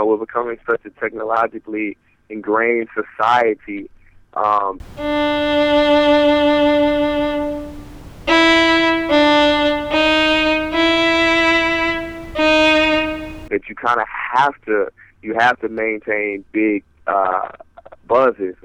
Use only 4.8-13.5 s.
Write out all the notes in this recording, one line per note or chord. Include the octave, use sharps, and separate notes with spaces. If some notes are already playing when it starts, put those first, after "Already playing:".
D4
E4
D4
D#4
E4
D#4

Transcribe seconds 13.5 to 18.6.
that you kind of have to you have to maintain big uh, buzzes